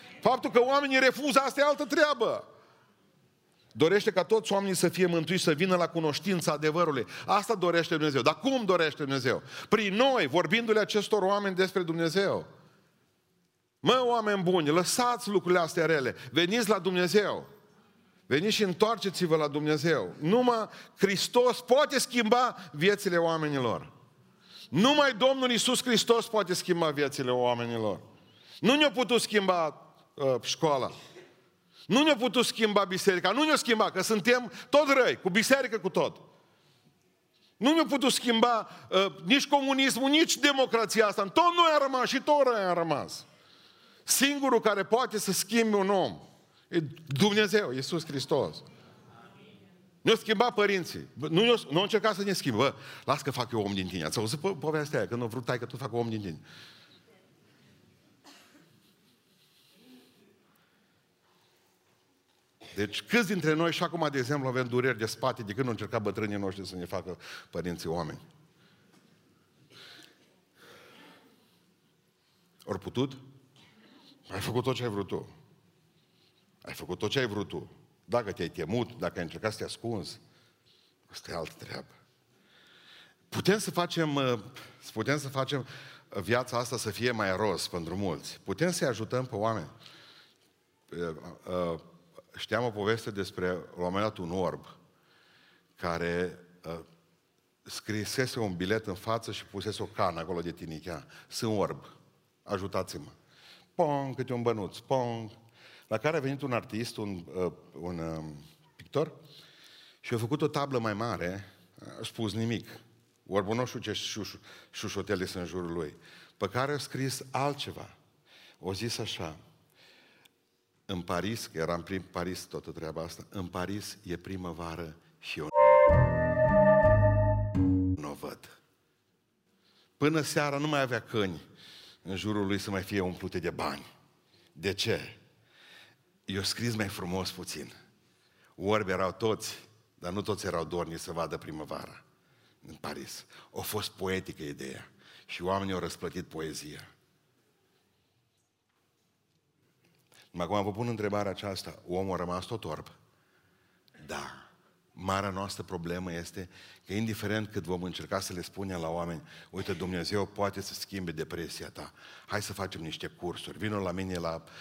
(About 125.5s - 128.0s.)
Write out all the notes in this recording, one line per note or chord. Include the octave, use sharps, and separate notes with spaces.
C5 D5 A#5
E2 B2 D4 D#5 A5
C#3 G3
G#1 E4
F#2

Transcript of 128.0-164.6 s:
nu o văd. Până seara nu mai avea căni în jurul lui să mai fie umplute de bani. De ce? Eu scris mai frumos puțin. Orbi erau toți, Dar nu toți erau dorni să vadă primăvara în Paris. A fost poetică ideea. Și oamenii au răsplătit poezia. Acum vă pun întrebarea aceasta. Omul a rămas tot orb? Da. Marea noastră problemă este că indiferent cât vom încerca să le spunem la oameni, uite, Dumnezeu poate să schimbe depresia ta, hai să facem niște cursuri, vină la mine la